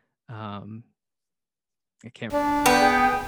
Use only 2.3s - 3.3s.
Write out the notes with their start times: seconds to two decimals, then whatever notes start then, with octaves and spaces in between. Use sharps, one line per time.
2.31 D4
2.66 B3 G5
2.81 G#4